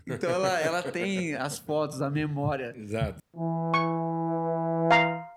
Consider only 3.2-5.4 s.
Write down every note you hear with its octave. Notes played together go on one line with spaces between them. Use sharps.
E3
C#6
F5 A#5